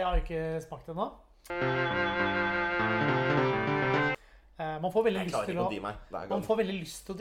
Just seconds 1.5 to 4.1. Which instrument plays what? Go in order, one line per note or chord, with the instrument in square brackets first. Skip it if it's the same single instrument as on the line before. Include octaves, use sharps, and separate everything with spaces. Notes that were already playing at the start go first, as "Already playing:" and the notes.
Already playing: [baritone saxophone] F3
[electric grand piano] C3
G2
G2
A2
D3
C3
D3
[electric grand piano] C3 [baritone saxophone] G3
[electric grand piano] A2
D3
C3
[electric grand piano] D3 [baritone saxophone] C4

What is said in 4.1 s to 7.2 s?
Eh, man får veldig Jeg lyst til å å Man får veldig lyst til å